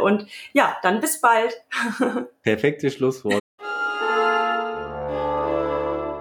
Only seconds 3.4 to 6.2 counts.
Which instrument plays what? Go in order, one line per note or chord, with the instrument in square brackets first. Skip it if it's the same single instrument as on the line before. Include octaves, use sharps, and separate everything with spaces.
[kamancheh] G#4 F6
[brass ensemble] A#3 F4 A4
D2
[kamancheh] D4 G#4
D4 E4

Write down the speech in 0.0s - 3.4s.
Und ja, dann bis bald. Perfektes Schlusswort.